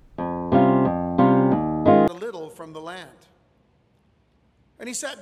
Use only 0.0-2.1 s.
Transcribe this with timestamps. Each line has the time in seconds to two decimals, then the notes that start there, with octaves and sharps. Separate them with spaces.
0.18 F2
0.52 C3 G3 C#4 F4
0.85 F2
1.18 C3 G3 C#4 F4
1.52 D#2
1.86 D#3 G#3 C#4 F4